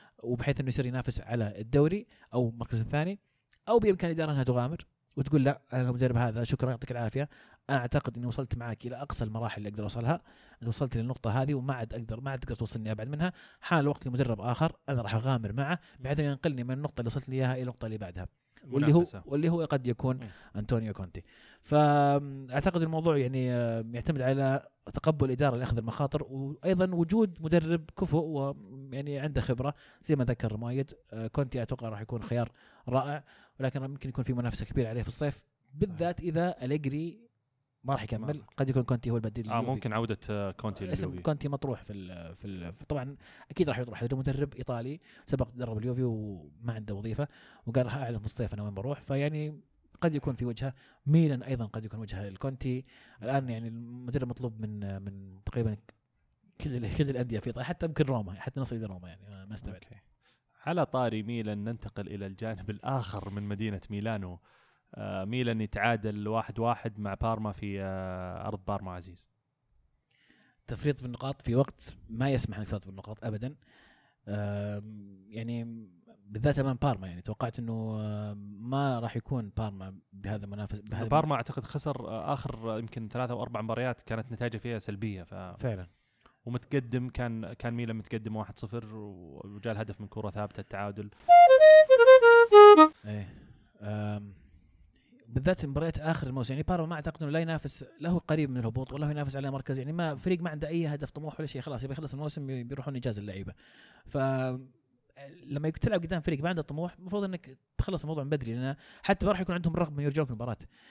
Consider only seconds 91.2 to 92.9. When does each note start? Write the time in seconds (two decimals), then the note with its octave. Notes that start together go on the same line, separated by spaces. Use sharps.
91.29 F5
91.48 C5
91.59 D#5
91.89 C5
91.98 A#4
92.05 C5
92.21 A#4
92.51 G#4
92.76 D#4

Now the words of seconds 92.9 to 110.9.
إيه بالذات مباريات آخر الموسم. يعني بارما ما أعتقد إنه لا ينافس له قريب من الهبوط ولا ينافس على مركز. يعني ما فريق ما عنده أي هدف طموح ولا شيء خلاص يبي يخلص الموسم بيروحون اجازه اللعيبة. ف لما تلعب قدام فريق ما عنده طموح المفروض إنك تخلص الموضوع من بدري لأن حتى ما راح يكون عندهم رغبه يرجعون في المباراة.